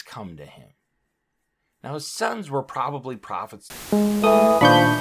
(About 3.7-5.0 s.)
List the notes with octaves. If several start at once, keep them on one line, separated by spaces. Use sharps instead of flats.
G#3
E3 A3 D#6
A#2 D#3 F3 D4 B5 C#6 G6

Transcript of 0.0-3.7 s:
come to him. Now, his sons were probably prophets